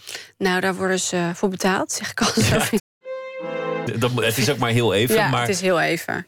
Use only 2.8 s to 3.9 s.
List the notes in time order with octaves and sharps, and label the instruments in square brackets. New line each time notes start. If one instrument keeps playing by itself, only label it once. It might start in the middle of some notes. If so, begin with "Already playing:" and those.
[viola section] C5
E3 A3 C4 C5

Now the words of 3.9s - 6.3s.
Ja, dat, het is ook maar heel even. Ja, maar... het is heel even.